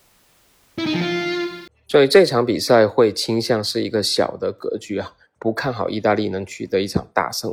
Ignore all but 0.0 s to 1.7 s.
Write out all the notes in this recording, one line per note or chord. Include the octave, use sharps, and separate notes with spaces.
E4
D#4
F3
F4